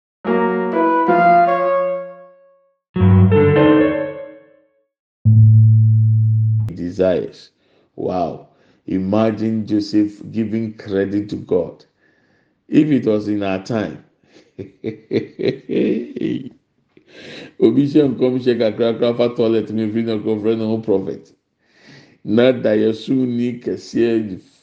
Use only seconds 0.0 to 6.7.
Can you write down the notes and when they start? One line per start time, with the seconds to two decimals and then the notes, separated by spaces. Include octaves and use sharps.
0.24 F#3 A#3
0.73 E4 B4
1.08 F3 F5
1.47 C#5
2.96 G2 F#3
3.32 D3 A4
3.56 D#4 A4 C5 D5
3.81 C#5
5.25 A2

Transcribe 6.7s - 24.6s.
desires. Wow. Imagine Joseph giving credit to God. If it was in our time, obi hyɛ nkɔm hyɛ kakrakra fa toilet mi fi na nkɔfrɛ ne ho prophet na dayɛsuni kɛseɛ